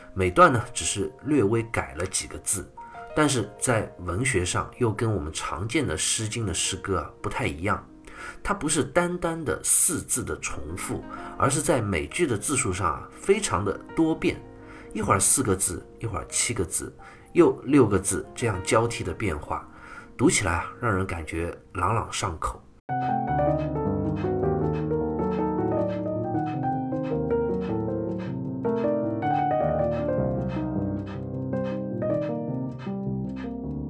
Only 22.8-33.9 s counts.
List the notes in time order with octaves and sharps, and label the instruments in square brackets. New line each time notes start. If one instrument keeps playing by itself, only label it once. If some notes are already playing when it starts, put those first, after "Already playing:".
[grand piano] C3 F#5
F#5
A3 G5
D2 F#5
D5
D#3 D#5
C4
A4
G2
D#3
C4 F#4
D#2 G4
D#3 A4
D#4
A#4
D#2
F#3 A4
D#4 A4
A2 F#4
D#5
F#3 D5
D#4
D#5
A#2
G5
D#3 F#5
C3
G5
C3
D#3 C5
D#2 A#4
D#2 A#4
F#3 A#4
A2 A4
A2 C5
F#3
C3
C3
A3 A#4
D#4 D5
A2
D3 F#5
G5
D4 F#5
D#5
D#2 D5
D#5
A#2 D5
D4 D5
C5
C2
F#3
D#4
G2
G3
C3
C3
G3 C5
D#4
A#2
D#5
D#3 D5
A#3
C3
C3
G3
C2
C3
A#3
D2